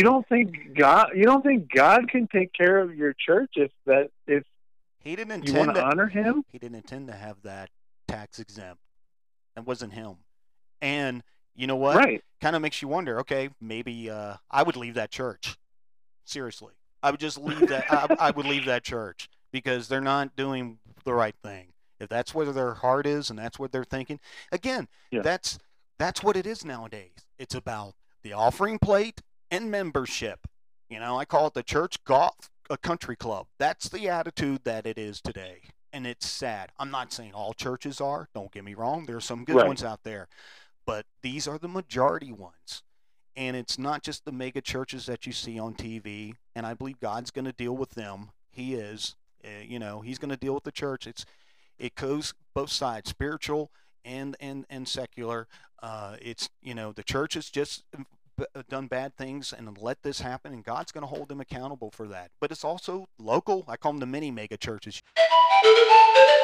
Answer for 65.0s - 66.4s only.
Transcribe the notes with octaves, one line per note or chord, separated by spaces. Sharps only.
E5
B5
G5
A4
A#4
A5
C5
D5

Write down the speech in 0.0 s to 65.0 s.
You don't think God? You don't think God can take care of your church if that if He didn't you want intend to to. honor Him? He didn't intend to have that tax exempt. That wasn't him. And you know what? Right. kind of makes you wonder okay maybe uh, i would leave that church. Seriously. I would just leave that I, I would leave that church because they're not doing the right thing. If that's where their heart is and that's what they're thinking again Yeah. that's that's what it is nowadays. It's about the offering plate and membership. You know i call it the church golf a country club. That's the attitude that it is today. And it's sad. I'm not saying all churches are. Don't get me wrong. There are some good Right. ones out there but these are the majority ones. And it's not just the mega churches that you see on TV. And I believe God's going to deal with them. He is. Uh, you know, He's going to deal with the church. It's it goes both sides, spiritual and and and secular. Uh, it's you know the church has just done bad things and let this happen, and God's going to hold them accountable for that. But it's also local. I call them the mini mega churches.